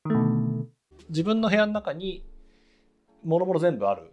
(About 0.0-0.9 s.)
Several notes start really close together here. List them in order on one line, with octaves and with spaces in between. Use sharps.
D#3 A3 B2 D3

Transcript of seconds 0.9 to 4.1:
自分の部屋の中にもろもろ全部ある。